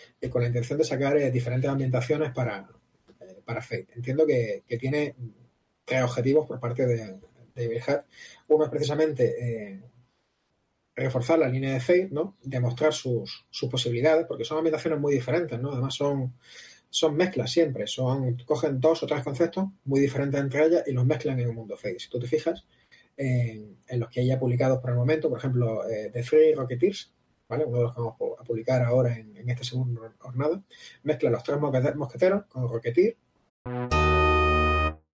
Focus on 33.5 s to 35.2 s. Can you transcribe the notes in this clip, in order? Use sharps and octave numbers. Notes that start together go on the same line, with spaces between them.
B2
D#2 F#4 A4 D#5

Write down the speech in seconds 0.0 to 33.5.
eh, con la intención de sacar eh, diferentes ambientaciones para, eh, para Fate. Entiendo que, que, tiene tres objetivos por parte de, de Bill Hat. Uno es precisamente eh, reforzar la línea de Fate, ¿no? demostrar sus, sus, posibilidades, porque son ambientaciones muy diferentes, ¿no? además son, son mezclas siempre, son cogen dos o tres conceptos muy diferentes entre ellas y los mezclan en un mundo Fate. Si tú te fijas, en, los que haya publicados por el momento, por ejemplo, eh, The Free Rocketeers, ¿vale? uno de los que vamos a publicar ahora en, en esta segunda jornada, mezcla los tres mosqueteros con Rocketeer,